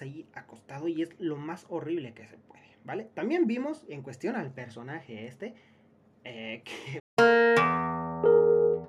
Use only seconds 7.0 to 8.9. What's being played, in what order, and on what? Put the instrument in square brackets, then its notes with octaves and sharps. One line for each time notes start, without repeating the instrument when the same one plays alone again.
[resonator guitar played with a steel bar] A#3
E2
[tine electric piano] G#4 A#4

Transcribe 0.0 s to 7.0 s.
ahí acostado y es lo más horrible que se puede, ¿vale? También vimos en cuestión al personaje este, eh, que